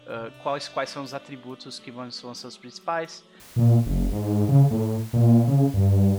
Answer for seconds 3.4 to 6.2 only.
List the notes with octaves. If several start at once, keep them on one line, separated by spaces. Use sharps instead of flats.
A#2
F#1
G#2
C#3
A2
A#2
C#3
G2
G2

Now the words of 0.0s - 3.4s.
ah, quais, quais são os atributos que vão, são os seus principais.